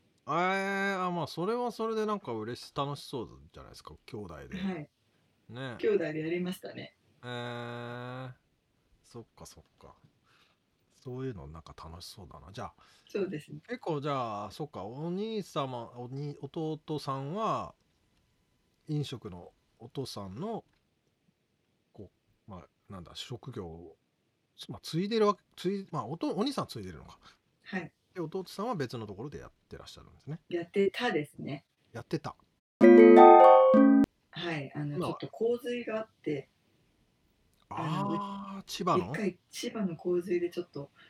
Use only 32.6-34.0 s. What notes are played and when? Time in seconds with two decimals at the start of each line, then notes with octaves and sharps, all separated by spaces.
32.81 A3 B3 F4 C#5 B6
32.96 F4 A4 C#7
33.17 D#5 F#5 G5 A5 D#6
33.40 C5 C#6
33.74 A3 C#4